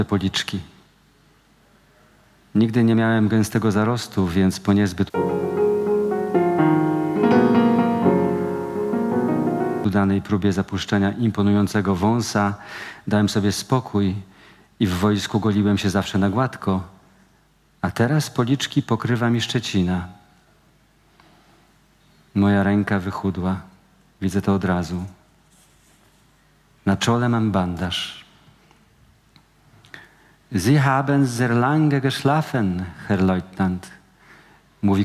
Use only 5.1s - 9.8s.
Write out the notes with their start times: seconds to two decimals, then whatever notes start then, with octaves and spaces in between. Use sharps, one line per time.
5.14 F#2 C#3 F3 A#4
5.29 G#4
5.43 F#4
5.56 G#3 G#4
5.86 G#3 G#4
6.11 F#3 F#4
6.34 F3 F4
6.58 D#3 D#4
7.16 G#3
7.23 A#3
7.31 B2 B3
7.55 A#3
7.78 A#3
8.02 F#2 C#3 F3
8.75 G#3
8.93 A#3
9.11 B2 B3
9.28 D#3 D#4
9.47 F4
9.60 F#4